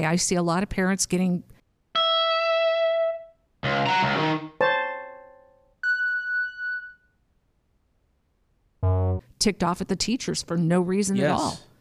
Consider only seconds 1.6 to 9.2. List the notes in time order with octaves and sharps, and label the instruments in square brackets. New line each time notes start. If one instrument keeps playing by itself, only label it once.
[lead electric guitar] E5
[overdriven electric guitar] C#2
F#5 A#5
C#2
D#3
[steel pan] C5 C#5 A5
[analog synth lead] F#6
F#2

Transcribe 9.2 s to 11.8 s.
ticked off at the teachers for no reason at all.